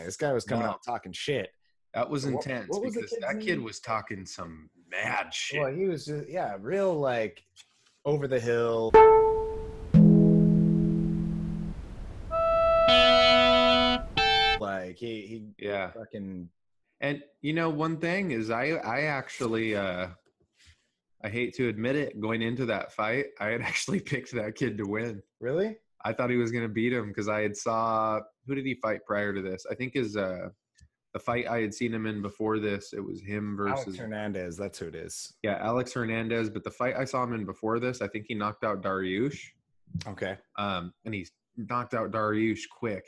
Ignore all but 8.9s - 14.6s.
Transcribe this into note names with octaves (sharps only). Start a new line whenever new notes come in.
A4
E3 G#3
E5
B3
A4 G5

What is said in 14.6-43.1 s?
Like he he yeah. fucking And you know, one thing is I I actually uh I hate to admit it, going into that fight, I had actually picked that kid to win. really. I thought he was going to beat him because I had saw who did he fight prior to this? I think is uh the fight I had seen him in before this. It was him Alex versus Hernandez, that's who it is. yeah Alex Hernandez. But the fight I saw him in before this, I think he knocked out Dariush. Okay. Um, and he knocked out Dariush quick.